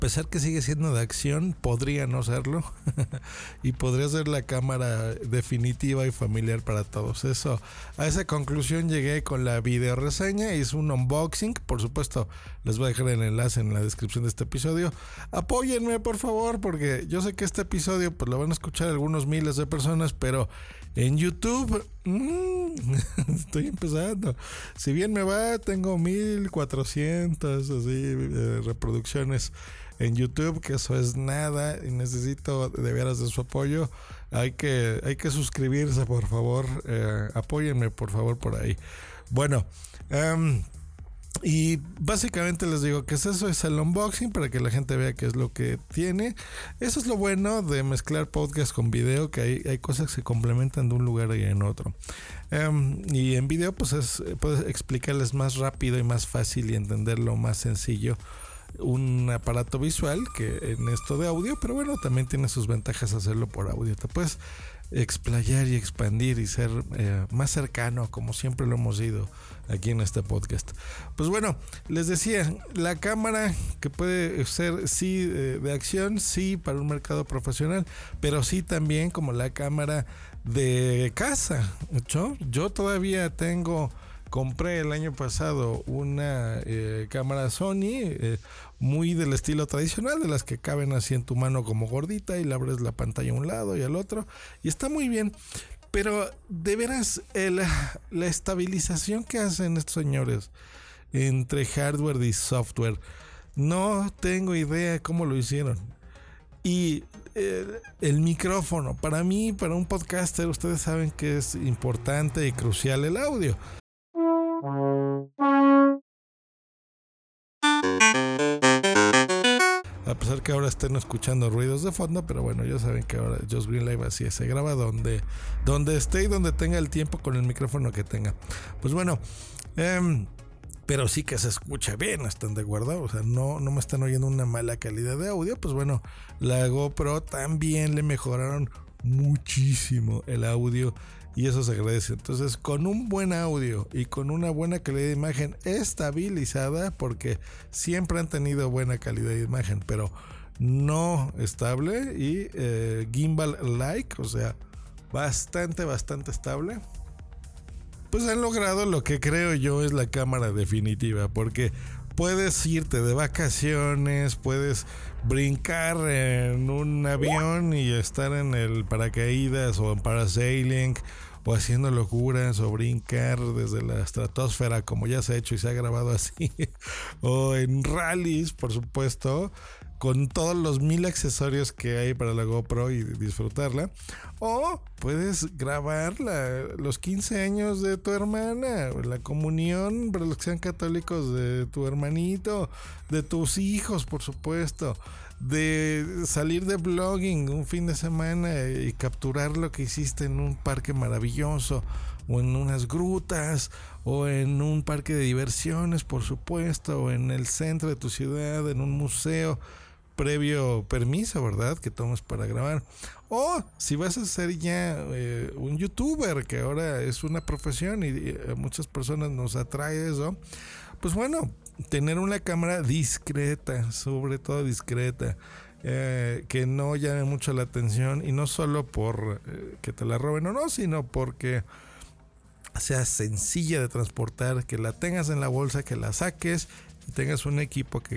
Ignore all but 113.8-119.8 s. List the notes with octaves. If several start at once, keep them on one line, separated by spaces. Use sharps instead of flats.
E4
C#3
C#4
D4
F#2
A3
C3
D3
C3
G3
G#2
C3
F#3
B3
F#4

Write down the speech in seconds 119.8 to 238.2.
A pesar que ahora estén escuchando ruidos de fondo, pero bueno, ya saben que ahora Just Green Live así se graba donde, donde esté y donde tenga el tiempo con el micrófono que tenga. Pues bueno, em, pero sí que se escucha bien, están de acuerdo, o sea, no, no me están oyendo una mala calidad de audio, pues bueno, la GoPro también le mejoraron muchísimo el audio y eso se agradece. Entonces, con un buen audio y con una buena calidad de imagen estabilizada, porque siempre han tenido buena calidad de imagen, pero no estable y eh, gimbal like, o sea, bastante, bastante estable. Pues han logrado lo que creo yo es la cámara definitiva, porque puedes irte de vacaciones, puedes brincar en un avión y estar en el paracaídas o en parasailing o haciendo locuras o brincar desde la estratosfera como ya se ha hecho y se ha grabado así o en rallies por supuesto con todos los mil accesorios que hay para la GoPro y disfrutarla. O puedes grabar los 15 años de tu hermana, la comunión para los que sean católicos de tu hermanito, de tus hijos, por supuesto, de salir de blogging un fin de semana y capturar lo que hiciste en un parque maravilloso o en unas grutas o en un parque de diversiones, por supuesto, o en el centro de tu ciudad, en un museo previo permiso, ¿verdad? Que tomas para grabar. O si vas a ser ya eh, un youtuber, que ahora es una profesión y a muchas personas nos atrae eso, pues bueno, tener una cámara discreta, sobre todo discreta. Eh, que no llame mucho la atención y no solo por eh, que te la roben o no, sino porque sea sencilla de transportar, que la tengas en la bolsa, que la saques y tengas un equipo que